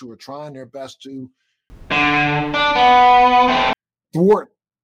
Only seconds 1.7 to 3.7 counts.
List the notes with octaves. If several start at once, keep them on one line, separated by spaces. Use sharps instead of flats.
D3
D4
B3
A3 C4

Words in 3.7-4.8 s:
thwart